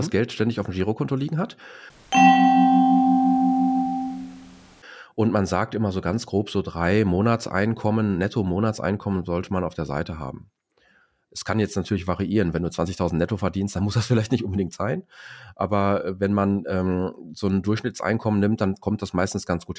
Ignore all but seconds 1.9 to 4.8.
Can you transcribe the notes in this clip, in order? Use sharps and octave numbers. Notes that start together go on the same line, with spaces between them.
F#3 C4 G5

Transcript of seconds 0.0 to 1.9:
das Geld ständig auf dem Girokonto liegen hat.